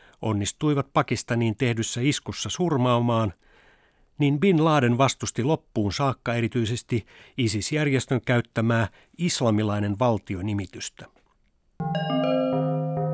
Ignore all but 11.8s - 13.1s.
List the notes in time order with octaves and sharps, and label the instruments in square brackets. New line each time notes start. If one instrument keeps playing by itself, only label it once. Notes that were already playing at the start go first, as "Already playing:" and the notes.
Already playing: [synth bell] D#3 F3
D#5
C4
C5
D#3
D#3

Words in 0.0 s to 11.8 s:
onnistuivat Pakistaniin tehdyssä iskussa surmaamaan– niin Bin Laden vastusti loppuun saakka erityisesti ISIS-järjestön käyttämää islamilainen valtionimitystä.